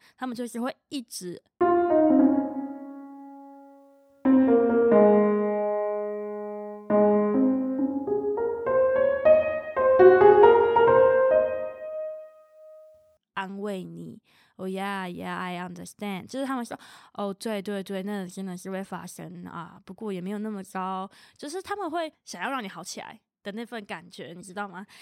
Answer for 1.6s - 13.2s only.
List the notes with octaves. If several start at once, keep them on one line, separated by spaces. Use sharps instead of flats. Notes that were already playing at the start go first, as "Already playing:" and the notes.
F4
D#4
C4
C#4
C4
A#3
A#3
G#3
G#3
C4
C#4
G#4
A#4
C5
C#5
D#5
C5
F#4
G#4
A#4
A#4
C5
D#5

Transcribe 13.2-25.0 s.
安慰你。哦，yeah，yeah，I understand。就是他们说，哦，对对对，那真的是会发生啊，不过也没有那么糟。就是他们会想要让你好起来。的那份感觉，你知道吗？